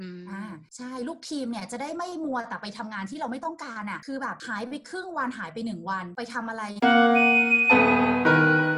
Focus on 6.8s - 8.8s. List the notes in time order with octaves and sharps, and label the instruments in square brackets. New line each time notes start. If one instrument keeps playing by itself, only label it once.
[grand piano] A#3 [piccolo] F#5
[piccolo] D#7
[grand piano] D#1 B3 A5
[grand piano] D#3 A#4 B4 [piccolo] F#6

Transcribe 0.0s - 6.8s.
อ่าใช่ลูกทีมเนี่ยจะได้ไม่มัวแต่ไปทำงานที่เราไม่ต้องการอะคือแบบหายไปครึ่งวันหายไปหนึ่งวัน ไปทำอะไร